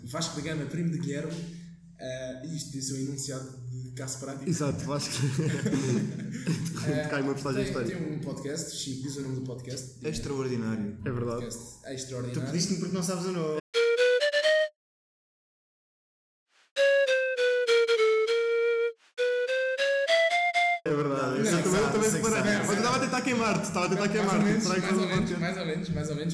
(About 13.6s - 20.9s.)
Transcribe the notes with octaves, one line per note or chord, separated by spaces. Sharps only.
A#4
B4
D5
D5
D#5
C#5
C5
B4
A#4
A#4
A4
A#4
B4
C5
C#5
E5
F5
F5